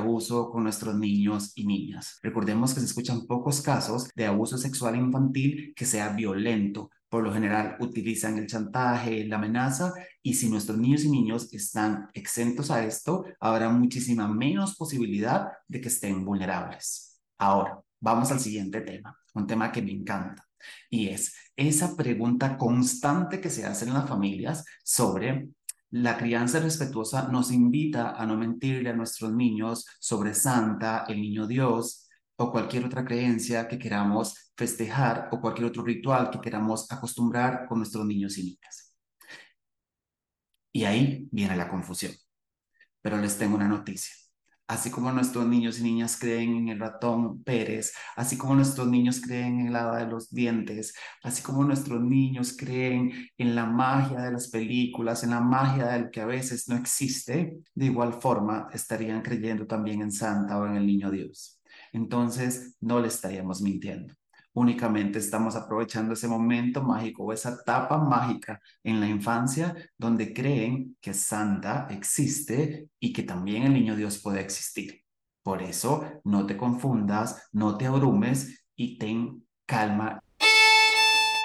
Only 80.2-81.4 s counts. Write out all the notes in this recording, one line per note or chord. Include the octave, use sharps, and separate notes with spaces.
A4 A5
A5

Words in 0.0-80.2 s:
abuso con nuestros niños y niñas. Recordemos que se escuchan pocos casos de abuso sexual infantil que sea violento, por lo general utilizan el chantaje, la amenaza, y si nuestros niños y niños están exentos a esto, habrá muchísima menos posibilidad de que estén vulnerables. Ahora, vamos al siguiente tema, un tema que me encanta, y es esa pregunta constante que se hace en las familias sobre la crianza respetuosa nos invita a no mentirle a nuestros niños sobre Santa, el niño Dios, o cualquier otra creencia que queramos festejar o cualquier otro ritual que queramos acostumbrar con nuestros niños y niñas. Y ahí viene la confusión. Pero les tengo una noticia. Así como nuestros niños y niñas creen en el ratón Pérez, así como nuestros niños creen en la hada de los dientes, así como nuestros niños creen en la magia de las películas, en la magia del que a veces no existe, de igual forma estarían creyendo también en Santa o en el Niño Dios. Entonces, no le estaríamos mintiendo únicamente estamos aprovechando ese momento mágico o esa etapa mágica en la infancia donde creen que Santa existe y que también el niño Dios puede existir. Por eso no te confundas, no te abrumes y ten calma